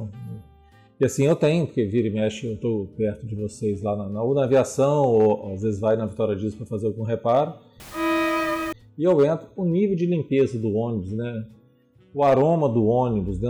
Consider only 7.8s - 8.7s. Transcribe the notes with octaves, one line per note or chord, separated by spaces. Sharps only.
E4 D#5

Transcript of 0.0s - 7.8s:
né? E assim, eu tenho, porque vira e mexe, eu estou perto de vocês lá na, na, ou na aviação, ou às vezes vai na Vitória Dias para fazer algum reparo,